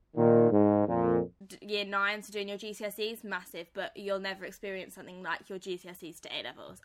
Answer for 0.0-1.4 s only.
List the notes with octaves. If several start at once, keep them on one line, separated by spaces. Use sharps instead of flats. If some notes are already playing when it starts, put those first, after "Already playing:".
A#2 D#3
G#2
F2 A#2